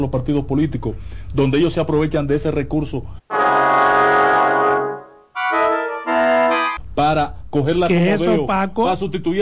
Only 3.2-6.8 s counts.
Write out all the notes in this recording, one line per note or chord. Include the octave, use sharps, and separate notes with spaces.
C2 C#3 G#3 F#4 G#4
F#5 B5 C#6 D6 F6
E4 A4 D#5 E5
A#4 A5
D5
B3 E4 A5 A#5 C6 F6
G#5 B5 C6 D6 D#6 G6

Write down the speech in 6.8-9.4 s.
para coger la que es opaco, para sustituir